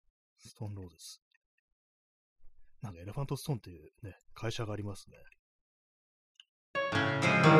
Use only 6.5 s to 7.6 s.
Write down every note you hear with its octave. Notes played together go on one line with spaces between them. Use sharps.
C#5
A2 C#3
C3 F3 G#3 E6 C7 D#7
D#3 E3 G3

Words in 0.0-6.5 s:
ストーンローゼス。なんかエレファントストーンっていうね、会社がありますね。